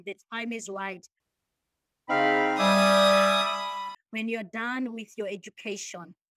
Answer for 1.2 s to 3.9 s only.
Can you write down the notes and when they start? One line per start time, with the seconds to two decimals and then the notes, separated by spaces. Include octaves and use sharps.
2.09 C#3 C4 D#4 F5 B5
2.59 G3 E5 G#5 D6 D#6
3.46 B5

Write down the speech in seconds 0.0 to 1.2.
the time is right,